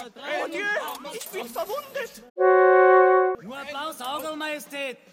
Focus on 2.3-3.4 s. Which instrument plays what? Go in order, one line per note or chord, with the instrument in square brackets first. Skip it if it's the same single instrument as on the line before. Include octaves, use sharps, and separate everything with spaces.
[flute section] F#4 C5 C#5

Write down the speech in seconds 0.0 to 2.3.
Oh Dieu, ich bin verwundet.